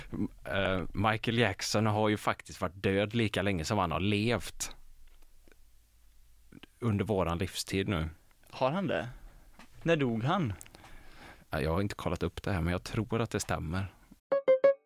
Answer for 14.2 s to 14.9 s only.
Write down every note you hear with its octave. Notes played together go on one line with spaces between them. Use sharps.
C#5
C5
C#5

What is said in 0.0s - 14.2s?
eh, Michael Jackson har ju faktiskt varit död lika länge som han har levt. Under våran livstid nu. Har han det? När dog han? Ja, Jag har inte kollat upp det här men jag tror att det stämmer.